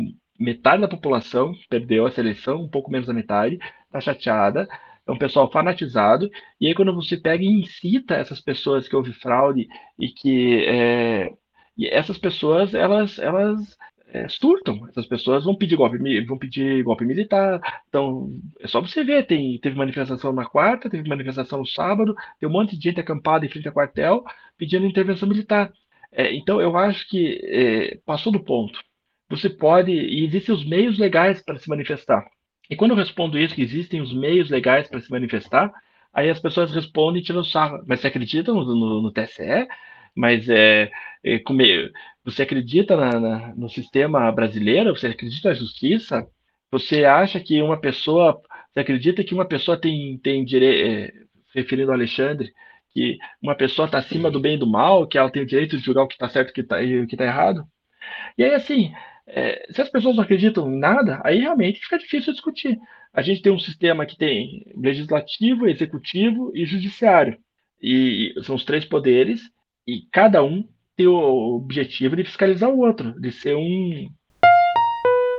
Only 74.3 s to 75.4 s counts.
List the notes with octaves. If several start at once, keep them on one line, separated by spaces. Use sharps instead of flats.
F5
A#5
B4